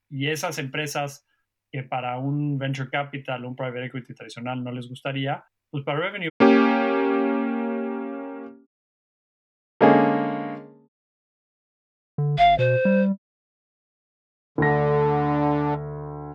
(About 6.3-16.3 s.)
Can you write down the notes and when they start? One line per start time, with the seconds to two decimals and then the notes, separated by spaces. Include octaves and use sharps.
6.40 A#3 C#4 G4
9.81 D3 G#3 A#3 C#4 G#4
12.18 D3
12.38 G#1 F5
12.59 B2 C5
12.85 G3
14.58 D2 D3 A#6